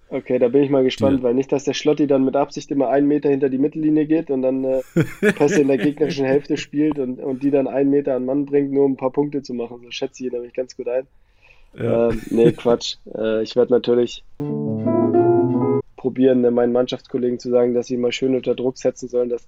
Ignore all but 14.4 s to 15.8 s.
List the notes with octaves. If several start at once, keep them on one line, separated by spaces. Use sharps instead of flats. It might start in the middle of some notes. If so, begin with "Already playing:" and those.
Already playing: D3
A3
A2
B3 E4
F4
B3 G#4
F4
B2
F4
C3
B3
G#4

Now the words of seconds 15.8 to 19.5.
probieren, äh, meinen Mannschaftskollegen zu sagen, dass sie mal schön unter Druck setzen sollen, dass